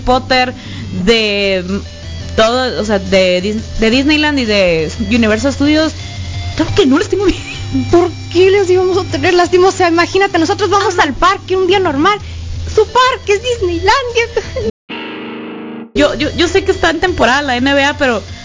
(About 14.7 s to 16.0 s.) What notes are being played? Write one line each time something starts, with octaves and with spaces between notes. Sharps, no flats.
G#3 A#3 D#4 G4 A4 A#5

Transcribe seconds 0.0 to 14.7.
Potter, de mm, todo, o sea, de, de Disneyland y de Universal Studios. Claro que no les tengo miedo. ¿Por qué les íbamos a tener lástima? O sea, imagínate, nosotros vamos al parque un día normal. Su parque es Disneylandia.